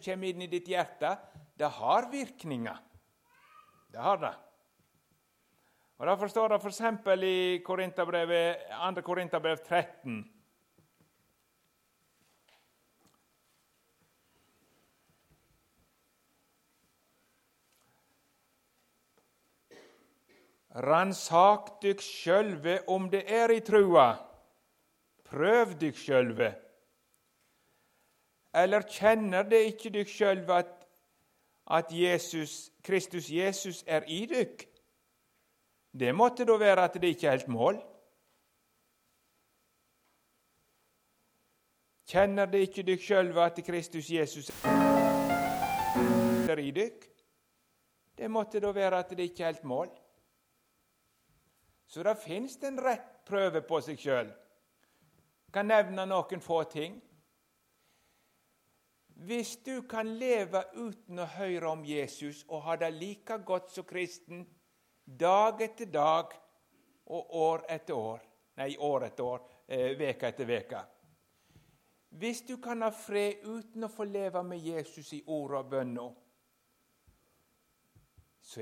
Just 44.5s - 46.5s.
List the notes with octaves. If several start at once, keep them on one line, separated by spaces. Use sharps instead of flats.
C#3 F3 A3 C#4 D#5
D#5
E5
F5
F#5
G5
A5
A#2 F#3 B3